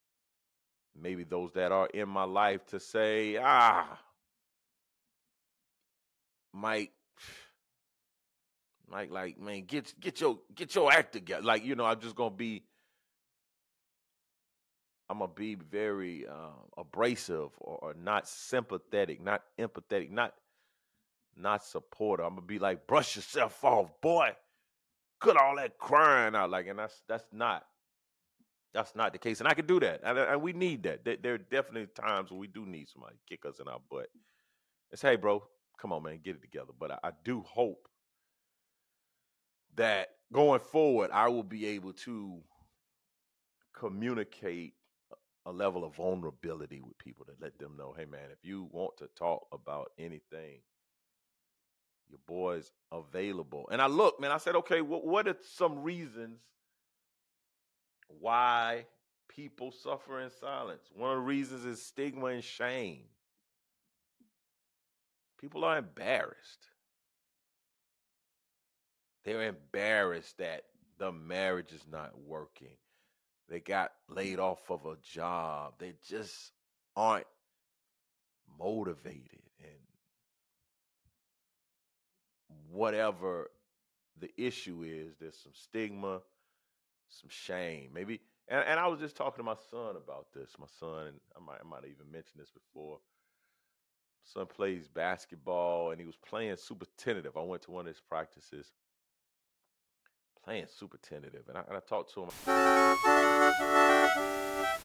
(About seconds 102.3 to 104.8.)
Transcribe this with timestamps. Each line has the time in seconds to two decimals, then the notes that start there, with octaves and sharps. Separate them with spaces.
102.47 C#4 F#4 A4 G5
102.56 A5
102.65 G5
102.76 C#6
103.04 D4 F#4 A4 A5
103.16 E5
103.22 F#5
103.41 F#5
103.60 D4 F#4 A4 E5
103.75 A5
103.88 G5
104.03 F#5
104.16 D4 G4 E5
104.63 G5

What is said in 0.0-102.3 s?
maybe those that are in my life to say, ah, Mike, Mike, like, man, get get your get your act together. Like, you know, I'm just gonna be I'm gonna be very uh, abrasive or, or, not sympathetic, not empathetic, not not supportive. I'm gonna be like, brush yourself off, boy. Cut all that crying out, like, and that's that's not that's not the case. And I can do that, and, and we need that. There, are definitely times when we do need somebody kick us in our butt It's "Hey, bro, come on, man, get it together." But I, I do hope that going forward, I will be able to communicate a level of vulnerability with people to let them know, hey man, if you want to talk about anything, Your boy's available. And I look, man, I said, okay, what, what are some reasons why people suffer in silence? One of the reasons is stigma and shame. People are embarrassed. They're embarrassed that the marriage is not working. They got laid off of a job. They just aren't motivated and whatever the issue is, there's some stigma, some shame. Maybe and, and I was just talking to my son about this. My son, and I might I might have even mentioned this before. Son plays basketball and he was playing super tentative. I went to one of his practices, playing super tentative. And I, and I talked to him.